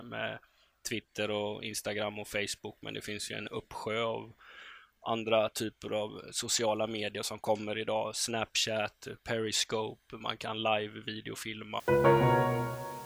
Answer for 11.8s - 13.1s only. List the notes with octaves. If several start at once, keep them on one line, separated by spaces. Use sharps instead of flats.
C#2 B4
C#2 A#4 C#5
B2